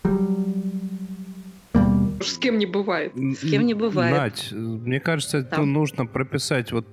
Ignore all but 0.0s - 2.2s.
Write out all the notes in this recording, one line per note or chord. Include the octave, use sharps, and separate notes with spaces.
F#3 G3
D#2 B2 G3 A#3